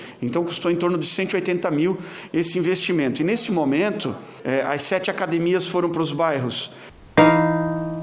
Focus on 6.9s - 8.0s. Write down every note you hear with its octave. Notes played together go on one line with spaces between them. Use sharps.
E3 D#4 F5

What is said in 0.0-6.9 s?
Então custou em torno de 180 mil esse investimento. E nesse momento, é, as sete academias foram para os bairros